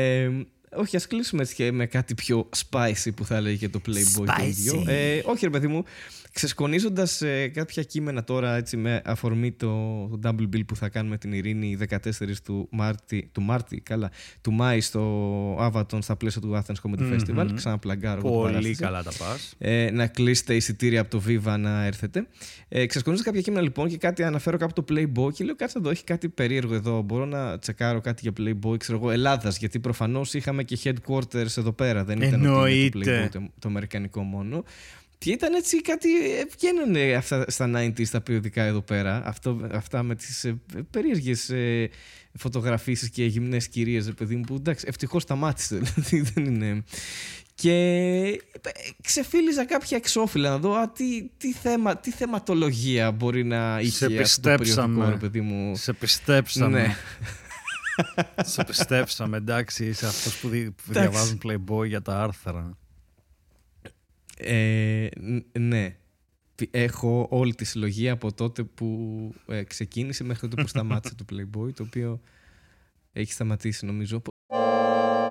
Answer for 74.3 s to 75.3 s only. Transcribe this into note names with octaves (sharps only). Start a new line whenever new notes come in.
A2 A#3 C5 D5 G5